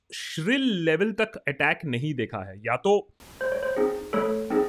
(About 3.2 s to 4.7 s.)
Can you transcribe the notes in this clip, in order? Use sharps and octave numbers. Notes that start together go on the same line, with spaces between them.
A3 C5
C#5
C5
C4 D#4 G#4
A3 A4 C#5
C4 D#4 G#4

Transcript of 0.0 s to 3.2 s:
श्रिल लेवल तक अटैक नहीं देखा है। या तो